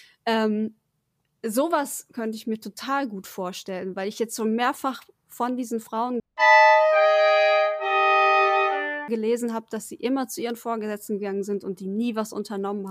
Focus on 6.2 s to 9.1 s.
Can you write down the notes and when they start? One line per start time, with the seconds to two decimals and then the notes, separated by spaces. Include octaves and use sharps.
6.39 D#5 A5 B5
6.92 G#4 G5
7.81 G4 A4 D#5
8.70 D4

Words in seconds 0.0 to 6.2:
Ähm, sowas könnte ich mir total gut vorstellen, weil ich jetzt so mehrfach von diesen Frauen